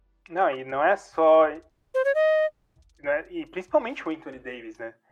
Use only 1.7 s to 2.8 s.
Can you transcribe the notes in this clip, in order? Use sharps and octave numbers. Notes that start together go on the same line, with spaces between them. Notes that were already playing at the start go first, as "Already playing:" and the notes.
C5
C#5
D#5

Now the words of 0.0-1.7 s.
Não, e não é só.